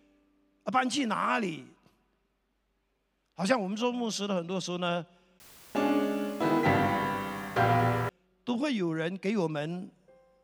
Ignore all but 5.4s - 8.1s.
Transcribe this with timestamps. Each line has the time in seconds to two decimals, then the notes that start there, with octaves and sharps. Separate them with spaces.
5.75 G#3 C#4 D4
6.40 D#3 G#3 B3 E4
6.63 G#1 G2 B3 F5 G5 B6
7.56 E1 A#1 B3 G4 F5 G6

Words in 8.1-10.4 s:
都会有人给我们